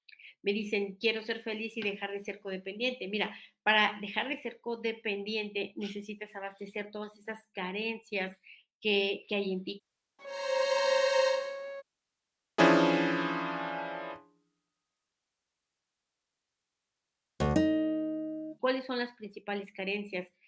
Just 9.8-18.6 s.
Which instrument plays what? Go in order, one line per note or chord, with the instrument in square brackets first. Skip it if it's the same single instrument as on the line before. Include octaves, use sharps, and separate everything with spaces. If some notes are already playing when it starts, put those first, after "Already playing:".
[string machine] C5 A#5 C7 [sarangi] C#5
[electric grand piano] E3 F3 C#4 D4 E4 G#4
[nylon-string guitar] D2
D#4